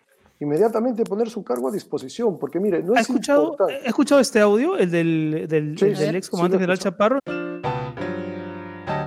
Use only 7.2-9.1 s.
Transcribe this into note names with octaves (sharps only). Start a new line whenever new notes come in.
F3 D4 F6 E7
C#2 B2 B3 G5 A5
G2 F3 F#3
D2 F#3 G4 D#5 A5